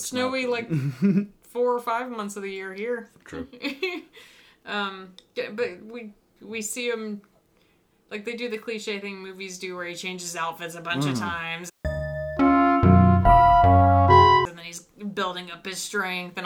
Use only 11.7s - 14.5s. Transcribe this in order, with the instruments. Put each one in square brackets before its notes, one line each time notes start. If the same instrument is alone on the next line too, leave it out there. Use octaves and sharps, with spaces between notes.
[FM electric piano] D2 D#5 A6
[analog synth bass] C#4 [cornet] F4 [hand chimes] E6 C#7
[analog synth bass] F#2 [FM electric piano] B2 D#3 F#3 [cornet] F4
[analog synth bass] E1 [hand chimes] F5 [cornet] B5 [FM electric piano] D6 E6 F6
[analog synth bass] F#2 [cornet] C#4
[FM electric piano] C3 G#4 G5 [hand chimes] F#4 C6 [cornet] B5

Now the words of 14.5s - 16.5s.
and then he's building up his strength and